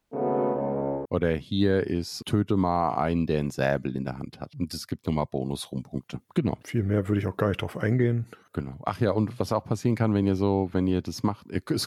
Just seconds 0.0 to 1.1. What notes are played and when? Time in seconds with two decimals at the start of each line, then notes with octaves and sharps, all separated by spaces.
0.12 G#1 C#3 A3 B3 F#4
0.54 C#2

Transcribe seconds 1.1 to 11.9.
Oder hier ist, töte mal einen, der einen Säbel in der Hand hat. Und es gibt nochmal Bonus-Rumpunkte. Genau, Viel mehr würde ich auch gar nicht drauf eingehen. genau. Ach ja, und was auch passieren kann, wenn ihr so, wenn ihr das macht, es